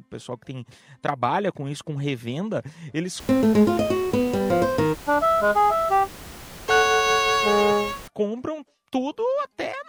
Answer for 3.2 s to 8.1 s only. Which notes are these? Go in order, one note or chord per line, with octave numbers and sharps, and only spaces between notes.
C4
A3
G#3
F4
D#5
F#4
B3
G3
F3
C5
D#3
D4
E5
G#3
G#4
E5
G4
A4 C#5 F#5 F#6
G#3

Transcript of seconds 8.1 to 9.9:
compram tudo até